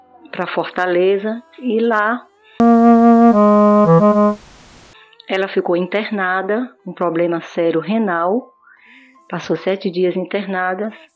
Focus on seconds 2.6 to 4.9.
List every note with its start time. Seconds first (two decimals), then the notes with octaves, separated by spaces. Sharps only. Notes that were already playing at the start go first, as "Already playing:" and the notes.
Already playing: A#3
3.33 G#3
3.86 E3
4.00 G#3
4.14 G#3